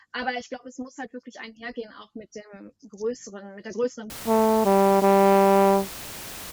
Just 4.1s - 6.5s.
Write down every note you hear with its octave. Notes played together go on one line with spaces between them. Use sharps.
A3
G3
G3